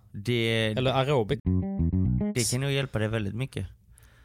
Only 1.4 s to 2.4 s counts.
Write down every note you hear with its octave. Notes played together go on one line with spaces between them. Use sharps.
F#2
G3
E2
F#2
B1
G#3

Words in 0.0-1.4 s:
Det, Eller aerobics.